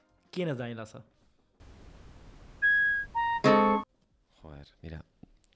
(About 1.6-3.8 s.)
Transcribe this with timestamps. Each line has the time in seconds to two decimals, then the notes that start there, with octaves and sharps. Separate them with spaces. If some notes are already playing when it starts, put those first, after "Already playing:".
2.62 G#6
3.15 A#5
3.44 G#3 C4 A4 C#6